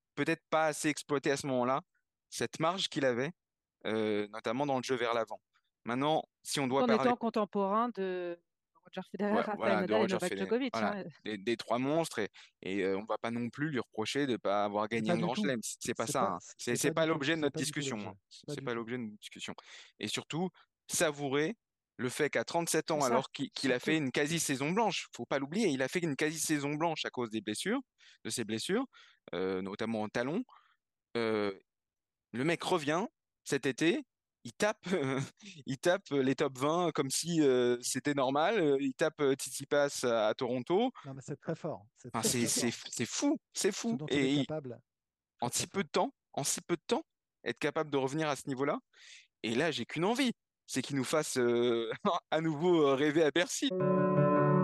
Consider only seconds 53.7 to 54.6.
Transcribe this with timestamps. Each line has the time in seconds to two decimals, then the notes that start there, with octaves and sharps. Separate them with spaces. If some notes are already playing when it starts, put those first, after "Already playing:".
Already playing: F#3
53.80 D3
53.98 D3
54.17 D3
54.36 F#3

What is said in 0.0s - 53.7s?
peut-être pas assez exploité à ce moment-là cette marge qu'il avait, euh, notamment dans le jeu vers l'avant. Maintenant, si on doit en parler... étant contemporain de Roger Federer, Rafael Nadal et Novak Djokovic. Hein. Des, trois monstres et, et euh, on va pas non plus lui reprocher de ne pas avoir gagné un grand chelem. C'est pas ça. Hein. C'est pas, l'objet de notre discussion. Hein. C'est pas l'objet de notre discussion. Et surtout, savourer le fait qu'à 37 ans, alors qu'il a fait une quasi-saison blanche, faut pas l'oublier, il a fait une quasi-saison blanche à cause des blessures, de ses blessures, euh, notamment en talon. Euh, le mec revient cet été, il tape, il tape les top 20 comme si euh, c'était normal. Il tape euh, Tsitsipas à, à Toronto. Non, mais c'est très fort. C'est fou, c'est fou. Et en si peu de temps, en si peu de temps, être capable de revenir à ce niveau-là. Et là, j'ai qu'une envie, c'est qu'il nous fasse euh, à nouveau rêver à Bercy.